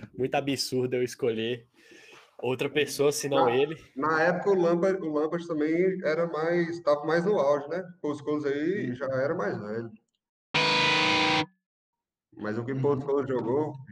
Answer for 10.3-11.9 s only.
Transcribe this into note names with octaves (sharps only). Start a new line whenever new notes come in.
D#3 B4